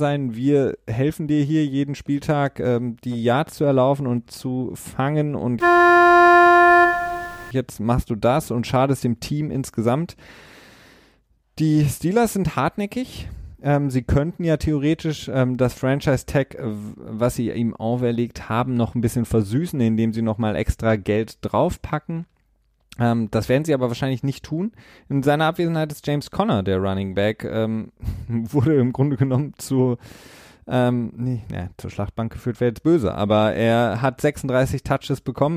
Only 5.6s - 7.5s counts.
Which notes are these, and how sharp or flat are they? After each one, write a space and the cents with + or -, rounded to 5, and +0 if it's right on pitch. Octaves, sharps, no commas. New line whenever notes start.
F4 +0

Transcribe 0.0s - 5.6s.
sein. Wir helfen dir hier jeden Spieltag, ähm, die Yards zu erlaufen und zu fangen und